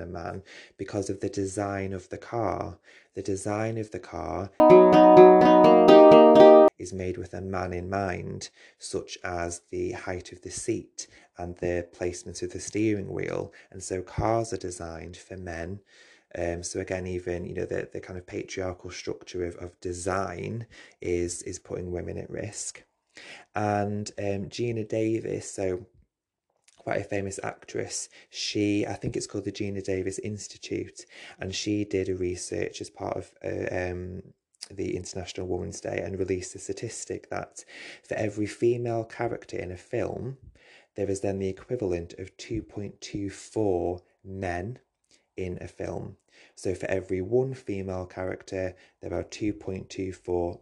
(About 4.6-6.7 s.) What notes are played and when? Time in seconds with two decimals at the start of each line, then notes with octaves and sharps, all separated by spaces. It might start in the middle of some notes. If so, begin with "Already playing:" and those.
Already playing: B3 D#4
4.70 F#3
4.93 B3 D#4
5.17 F#3
5.41 B3 D#4
5.64 A#3
5.88 D#4 G4
6.12 A#3
6.35 D#4 G4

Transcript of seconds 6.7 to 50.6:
is made with a man in mind, such as the height of the seat and the placement of the steering wheel. And so cars are designed for men um, so again, even you know the, the kind of patriarchal structure of, of design is is putting women at risk. And um, Geena Davis, so quite a famous actress, she I think it's called the Geena Davis Institute, and she did a research as part of uh, um, the International Women's Day and released a statistic that for every female character in a film, there is then the equivalent of 2.24 men in a film. So for every one female character, there are 2.24